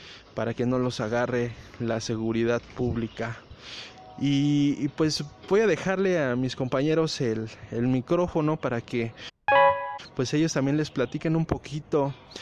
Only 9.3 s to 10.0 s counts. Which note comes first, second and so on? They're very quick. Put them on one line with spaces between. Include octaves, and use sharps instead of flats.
G#5 C#5 B5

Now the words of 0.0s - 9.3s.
para que no los agarre la seguridad pública. Y, pues voy a dejarle a mis compañeros el, el, micrófono para que